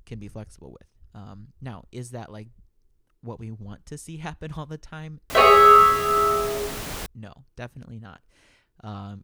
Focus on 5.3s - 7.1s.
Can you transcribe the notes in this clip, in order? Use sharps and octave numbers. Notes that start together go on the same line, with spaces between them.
G#4 C#5 E5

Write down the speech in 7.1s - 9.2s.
No, definitely not. Um,